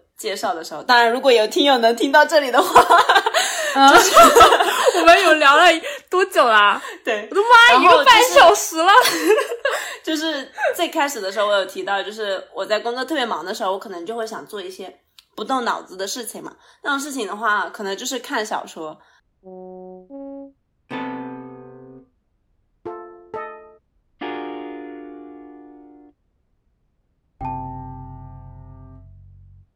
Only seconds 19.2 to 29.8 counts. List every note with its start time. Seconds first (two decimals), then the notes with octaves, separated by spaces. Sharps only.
19.44 F#3
20.11 C#4
20.91 C3 B3 A4
22.86 F4 A4
23.34 A4 D#5
24.21 D4 F4 F#4 G#4 A#4
27.41 F#1 C3 G5 A5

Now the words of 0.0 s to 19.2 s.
介绍的时候，当然如果有听友能听到这里的话，就是我们有聊了多久啦？对，我的妈，一个半小时了。就是最开始的时候，我有提到，就是我在工作特别忙的时候，我可能就会想做一些不动脑子的事情嘛。那种事情的话，可能就是看小说，